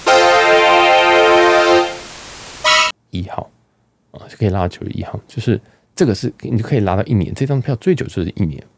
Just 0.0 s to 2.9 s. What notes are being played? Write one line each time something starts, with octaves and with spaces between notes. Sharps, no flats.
F4 A4 C5 D#5 F5 G5
D#5 B5 C#6 E6 F6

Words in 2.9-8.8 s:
一号啊，就可以拉到九月一号，就是这个是你就可以拉到一年。这张票最久就是一年。